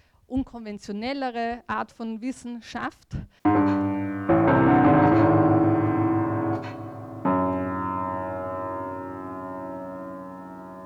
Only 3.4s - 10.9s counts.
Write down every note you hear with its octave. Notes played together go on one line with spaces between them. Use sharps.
G#2
G2
A1 A2
C2 C3
D2 D3
G#1 G#2
G#2
A2
G#1 G#2
F#2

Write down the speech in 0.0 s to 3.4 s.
unkonventionellere Art von Wissen schafft,